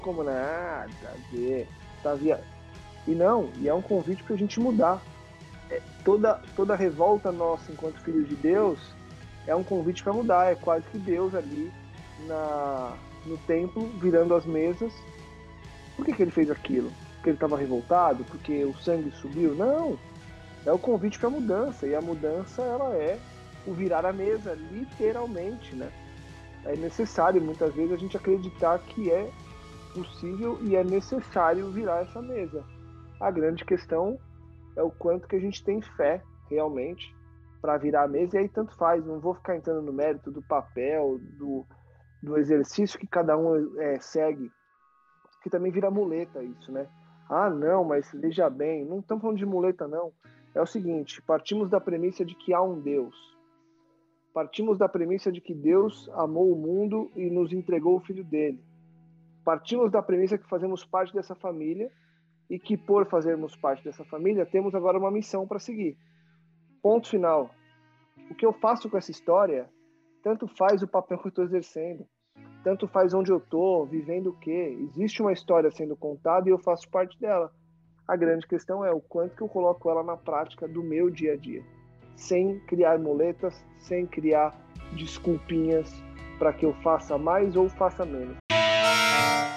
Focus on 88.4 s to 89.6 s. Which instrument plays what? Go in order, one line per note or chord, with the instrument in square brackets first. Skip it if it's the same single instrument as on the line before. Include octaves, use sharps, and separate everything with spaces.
[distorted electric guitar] A2 [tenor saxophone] E4
[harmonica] A#4 E5 F5
[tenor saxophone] D3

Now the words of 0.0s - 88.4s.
como nada a ver, tá via... E não, e é um convite para a gente mudar. É, toda, toda revolta nossa enquanto filhos de Deus é um convite para mudar. É quase que Deus ali na, no templo, virando as mesas. Por que, que ele fez aquilo? Porque ele estava revoltado? Porque o sangue subiu? Não. É o convite para mudança. E a mudança ela é o virar a mesa, literalmente, né? É necessário muitas vezes a gente acreditar que é possível e é necessário virar essa mesa. A grande questão é o quanto que a gente tem fé realmente para virar a mesa e aí tanto faz. Não vou ficar entrando no mérito do papel, do, do exercício que cada um é, segue, que também vira muleta isso, né? Ah, não, mas veja bem, não estamos falando de muleta, não. É o seguinte: partimos da premissa de que há um Deus Partimos da premissa de que Deus amou o mundo e nos entregou o filho dele. Partimos da premissa que fazemos parte dessa família e que, por fazermos parte dessa família, temos agora uma missão para seguir. Ponto final. O que eu faço com essa história, tanto faz o papel que eu estou exercendo, tanto faz onde eu estou, vivendo o quê. Existe uma história sendo contada e eu faço parte dela. A grande questão é o quanto que eu coloco ela na prática do meu dia a dia sem criar muletas, sem criar desculpinhas para que eu faça mais ou faça menos.